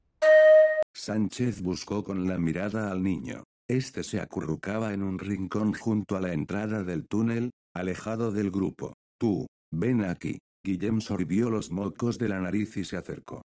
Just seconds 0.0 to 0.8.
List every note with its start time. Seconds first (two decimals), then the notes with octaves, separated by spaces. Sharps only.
0.22 D#5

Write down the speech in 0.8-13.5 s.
Sánchez buscó con la mirada al niño. Este se acurrucaba en un rincón junto a la entrada del túnel, alejado del grupo. Tú, ven aquí. Guillem sorbió los mocos de la nariz y se acercó.